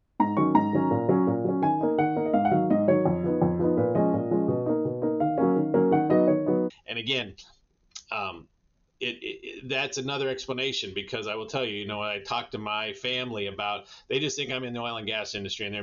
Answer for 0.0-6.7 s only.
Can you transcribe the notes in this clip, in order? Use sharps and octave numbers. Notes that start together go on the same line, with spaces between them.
G#2 A#5
D#3 F#3 C#4 C#6
G#2 A#5
D#3 F#3 C#4
A#2
F#3 C#4
A#2
F#3 C#4
D#3 G#5
A#3 D#4
D#3 F#5
A#3 D#4
D#5
G#2 F5
F#5
D#3 F#3 F5
G#2 D#5
D#3 F#3 C#5
F2
F3 B3 D#4
F2
F3 B3 D#4
A#2 B4
F3 G#3 C#4 D#5
A#2
F3 G#3 C#4
B2
A#3 D#4
B2
A#3 D#4
D#3 F5
F#3 A#3 C#4
D#3
F#3 A#3 C#4
D#3 F#5
F#3 B3 D#4 D#5
D#3 C#5
F#3 B3 D#4